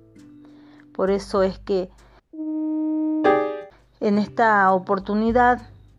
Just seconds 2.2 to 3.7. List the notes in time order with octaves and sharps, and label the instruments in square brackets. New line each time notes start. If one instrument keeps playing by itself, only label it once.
[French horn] D#4
[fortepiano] G4 G#4 D5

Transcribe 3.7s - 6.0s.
en esta oportunidad